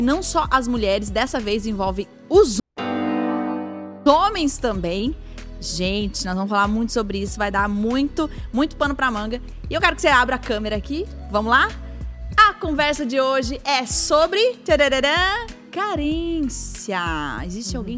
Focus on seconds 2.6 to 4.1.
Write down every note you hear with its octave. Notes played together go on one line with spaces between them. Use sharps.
G2 D3 B3 C4 D#4 F5